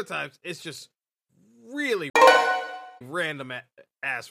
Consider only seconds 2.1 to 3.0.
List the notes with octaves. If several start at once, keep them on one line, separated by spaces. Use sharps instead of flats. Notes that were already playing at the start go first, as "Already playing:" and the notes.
A#4
C5
F#5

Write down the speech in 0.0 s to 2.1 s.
times it's just really